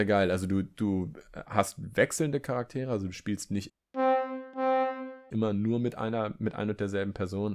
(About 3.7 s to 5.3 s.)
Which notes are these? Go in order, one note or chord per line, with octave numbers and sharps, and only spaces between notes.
C4
C4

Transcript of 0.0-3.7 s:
geil. Also du, du hast wechselnde Charaktere, also du spielst nicht